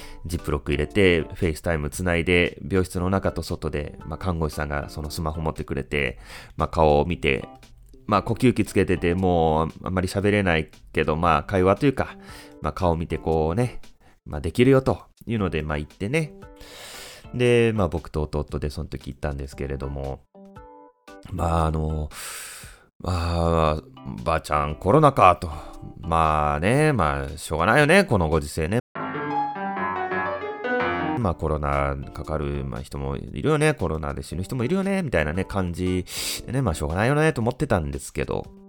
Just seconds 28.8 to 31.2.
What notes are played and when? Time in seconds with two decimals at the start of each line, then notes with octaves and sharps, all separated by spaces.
28.95 G#1
29.14 D3
29.30 G#5
29.55 G3
29.76 F#2
29.96 F#4
30.11 F#2
30.26 D5
30.41 G#4
30.64 B3
30.80 F2
30.99 D#3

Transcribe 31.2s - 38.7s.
まあコロナかかる、まあ、人もいるよね、コロナで死ぬ人もいるよね、みたいなね、感じでね、まあしょうがないよね、と思ってたんですけど、